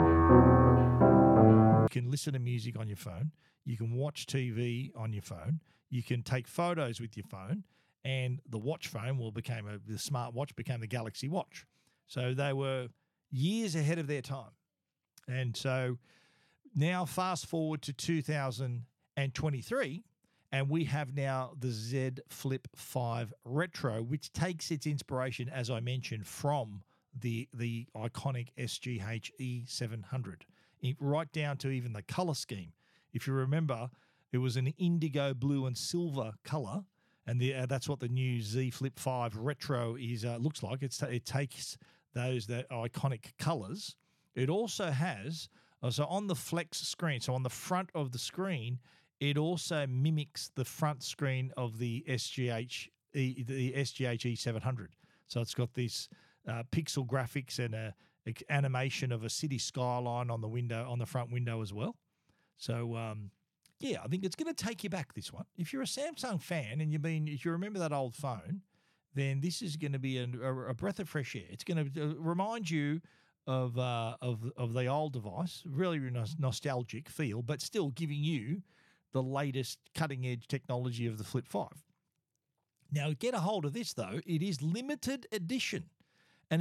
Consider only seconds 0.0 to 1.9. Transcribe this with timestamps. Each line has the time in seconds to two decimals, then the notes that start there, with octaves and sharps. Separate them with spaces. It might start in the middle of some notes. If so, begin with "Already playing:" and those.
Already playing: E2
0.29 B2 F#3 C4
0.65 B2
1.01 G3 C4 E4
1.36 A2
1.72 E3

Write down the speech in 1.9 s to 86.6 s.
can listen to music on your phone. You can watch TV on your phone. You can take photos with your phone. And the watch phone will become a the smart watch became the Galaxy Watch. So they were years ahead of their time. And so now fast forward to 2023 and we have now the Z Flip 5 Retro which takes its inspiration as I mentioned from the the iconic SGH E700 right down to even the color scheme. If you remember, it was an indigo blue and silver color, and the, uh, that's what the new Z Flip Five Retro is uh, looks like. It's it takes those that iconic colors. It also has uh, so on the flex screen, so on the front of the screen, it also mimics the front screen of the SGH the SGH E700. So it's got this uh, pixel graphics and a animation of a city skyline on the window on the front window as well. So um, yeah, I think it's going to take you back this one. If you're a Samsung fan and you've been, if you remember that old phone, then this is going to be a, a breath of fresh air. It's going to uh, remind you of uh, of of the old device, really nostalgic feel, but still giving you the latest cutting edge technology of the Flip Five. Now, get a hold of this though; it is limited edition, and